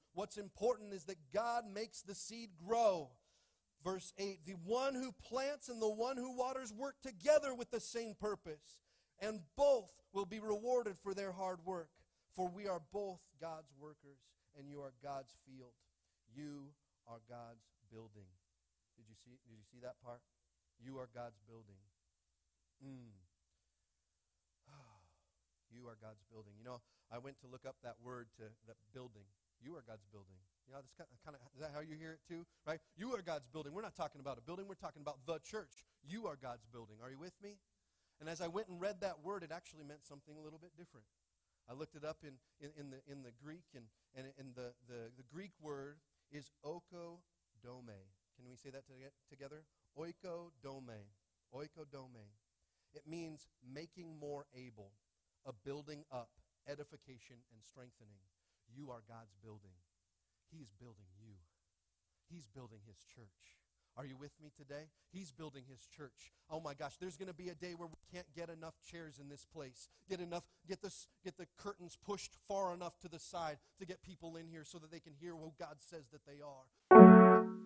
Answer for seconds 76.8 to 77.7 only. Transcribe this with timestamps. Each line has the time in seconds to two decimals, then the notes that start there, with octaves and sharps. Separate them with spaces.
76.91 F#4
76.95 A3
76.99 F#3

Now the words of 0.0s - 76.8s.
What's important is that God makes the seed grow. Verse 8 The one who plants and the one who waters work together with the same purpose, and both will be rewarded for their hard work. For we are both God's workers, and you are God's field. You are God's building. Did you see, did you see that part? You are God's building. Mm. You are God's building. You know, I went to look up that word to that building. You are God's building. You know, this uh, kind of, kind of is that how you hear it too, right? You are God's building. We're not talking about a building. We're talking about the church. You are God's building. Are you with me? And as I went and read that word, it actually meant something a little bit different. I looked it up in, in, in the, in the Greek, and, and, and the, the, the Greek word is oikodome. Can we say that to, together? Oikodome. Oikodome. It means making more able, a building up, edification, and strengthening. You are God's building. He's building you. He's building his church. Are you with me today? He's building his church. Oh my gosh, there's going to be a day where we can't get enough chairs in this place. Get enough get this get the curtains pushed far enough to the side to get people in here so that they can hear what God says that they are.